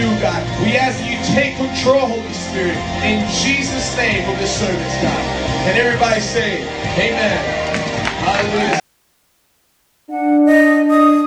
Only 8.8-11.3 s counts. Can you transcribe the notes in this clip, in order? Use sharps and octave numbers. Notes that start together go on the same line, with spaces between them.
D4 F#5
D#5
D#6